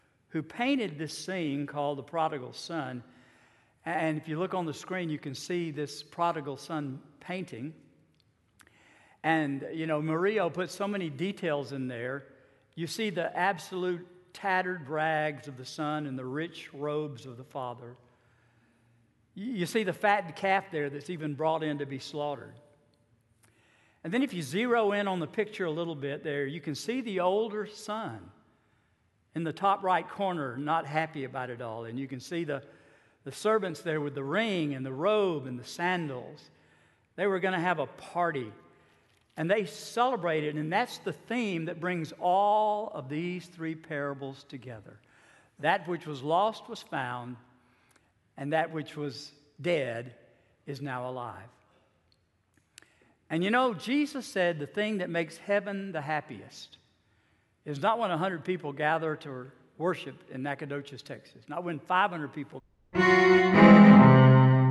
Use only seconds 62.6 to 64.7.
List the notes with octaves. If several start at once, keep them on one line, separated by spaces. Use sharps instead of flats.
F#3 F4 F#4
E3 G3 G#3 C4
C3